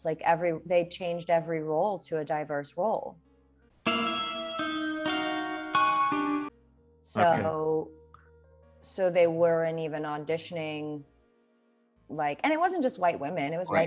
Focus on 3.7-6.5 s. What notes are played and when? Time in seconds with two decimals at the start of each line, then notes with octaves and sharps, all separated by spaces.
3.87 A#3 E4 E5 F5
4.07 E5
4.59 D#4
5.06 D#4 F#4 F5
5.75 G#5 C#6 F#6
6.12 D4 G4